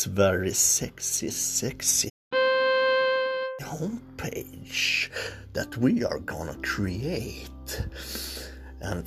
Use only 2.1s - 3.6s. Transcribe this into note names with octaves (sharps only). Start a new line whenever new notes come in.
C5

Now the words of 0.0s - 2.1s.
very sexy, sexy